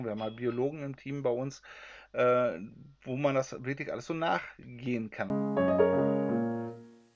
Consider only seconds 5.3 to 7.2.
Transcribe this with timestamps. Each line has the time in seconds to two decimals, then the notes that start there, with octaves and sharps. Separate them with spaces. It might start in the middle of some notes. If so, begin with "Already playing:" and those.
Already playing: C#3 G#3
5.57 F#2 C#5
5.68 D#5
5.78 A#4 C#5
5.92 C#3
5.98 G#3
6.29 A#2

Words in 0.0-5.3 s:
Wir haben halt Biologen im Team bei uns, äh, wo man das wirklich alles so nachgehen kann.